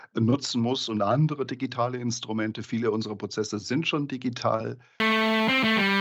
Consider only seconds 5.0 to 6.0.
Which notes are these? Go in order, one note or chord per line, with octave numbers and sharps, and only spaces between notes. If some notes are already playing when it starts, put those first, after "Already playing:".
Already playing: A3
C4
A3
G3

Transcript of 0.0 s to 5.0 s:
nutzen muss und andere digitale Instrumente. Viele unserer Prozesse sind schon digital.